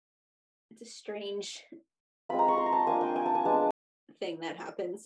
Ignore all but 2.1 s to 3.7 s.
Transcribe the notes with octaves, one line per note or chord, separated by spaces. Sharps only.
G#3 C4 F4 B5
A#5
C#6
C6
A#5
A5
A#3 D4 F4 G#5
G5
G#5
A5
G#5
G#3 B3 D4 A5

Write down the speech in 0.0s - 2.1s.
it's a strange